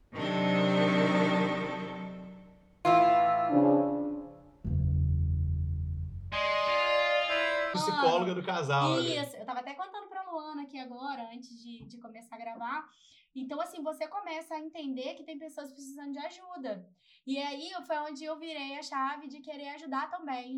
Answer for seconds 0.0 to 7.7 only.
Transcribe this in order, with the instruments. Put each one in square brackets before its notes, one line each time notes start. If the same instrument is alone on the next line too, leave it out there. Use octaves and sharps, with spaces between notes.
[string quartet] C3 D#3 F#3 C4 D4 A4
[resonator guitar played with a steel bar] A2 E3 F4
[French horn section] C#3 F3 D4
[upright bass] F#1 E2
[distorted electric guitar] G#3 [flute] D5 [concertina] D#5 G#5 [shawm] C6
[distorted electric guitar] F4
[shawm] E4 [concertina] C5 E5